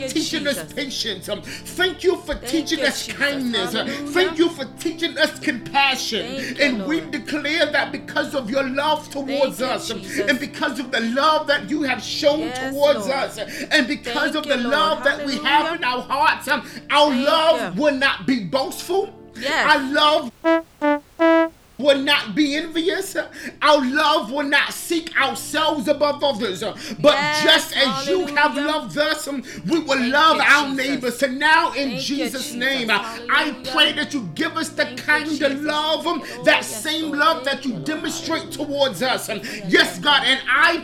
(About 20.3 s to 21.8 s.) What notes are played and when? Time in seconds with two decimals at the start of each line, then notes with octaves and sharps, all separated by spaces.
20.45 E4
20.82 D4
21.20 E4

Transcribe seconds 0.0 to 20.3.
you, teaching us patience. Thank you for teaching you, us Jesus. kindness. Hallelujah. Thank you for teaching us compassion. Thank you, and we declare that because of your love towards you, us and because of the love that you have shown Yes, towards Lord. us and because Thank of you, the Lord. love that we have in our hearts, um, our Thank love you. will not be boastful. Yes. Our love